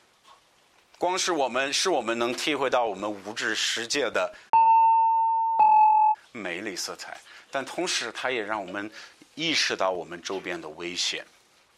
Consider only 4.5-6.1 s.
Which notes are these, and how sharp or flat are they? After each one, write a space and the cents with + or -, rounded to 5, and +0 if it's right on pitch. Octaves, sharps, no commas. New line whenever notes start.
A5 +45
A5 -40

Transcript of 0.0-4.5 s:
光是我们，是我们能体会到我们物质世界的